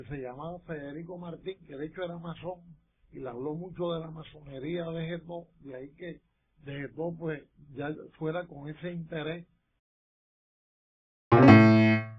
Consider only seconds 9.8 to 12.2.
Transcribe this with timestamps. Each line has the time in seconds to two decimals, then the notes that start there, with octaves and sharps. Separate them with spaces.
11.32 A#2
11.37 C3
11.42 C#4
11.48 A2